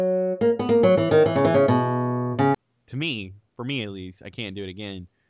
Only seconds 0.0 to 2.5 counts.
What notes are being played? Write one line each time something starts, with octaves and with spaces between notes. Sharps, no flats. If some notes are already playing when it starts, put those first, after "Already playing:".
Already playing: F#3
A#3
B3
A#3
F#3
E3
D#3
E3
C#3
E3
C#3
B2
C#3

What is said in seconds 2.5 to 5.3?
To me, for me at least, I can't do it again.